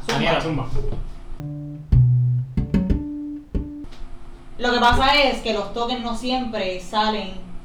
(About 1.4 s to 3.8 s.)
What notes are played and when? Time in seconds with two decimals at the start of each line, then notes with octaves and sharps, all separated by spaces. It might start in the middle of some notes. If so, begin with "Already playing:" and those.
Already playing: D3
1.92 B2
2.57 D3
2.74 F#3
2.90 D4
3.55 D4